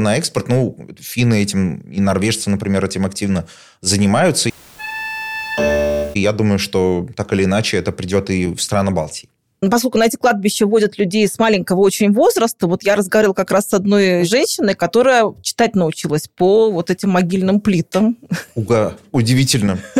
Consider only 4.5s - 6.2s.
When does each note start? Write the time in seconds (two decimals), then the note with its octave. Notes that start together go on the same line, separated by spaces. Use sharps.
4.80 A5
5.58 D2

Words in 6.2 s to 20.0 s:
И я думаю, что так или иначе это придет и в страны Балтии. Ну, поскольку на эти кладбища водят людей с маленького очень возраста, вот я разговаривала как раз с одной женщиной, которая читать научилась по вот этим могильным плитам. Уга, удивительно.